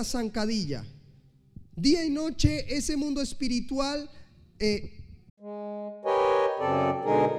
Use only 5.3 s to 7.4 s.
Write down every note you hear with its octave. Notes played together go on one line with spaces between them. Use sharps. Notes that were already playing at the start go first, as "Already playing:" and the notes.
G#3
G4 A#4 B4 C#5 D#5 G#5
F#2 C#3 C4 A4 D5
B2 D3 G#3 D#4 G#4 A#4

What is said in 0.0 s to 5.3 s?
zancadilla. Día y noche ese mundo espiritual eh,